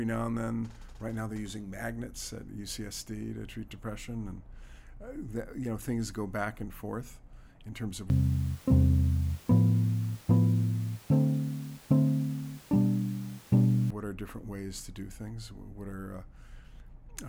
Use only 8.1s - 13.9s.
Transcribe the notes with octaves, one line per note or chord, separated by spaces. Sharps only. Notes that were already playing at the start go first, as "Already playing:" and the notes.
Already playing: E2 C3 G3 C4
E2 C3 G3 C4
A2 F3 B3
A2 F3 B3
D3 A3 C4
D3 A3 C4
B2 G3 D4
B2 G3 D4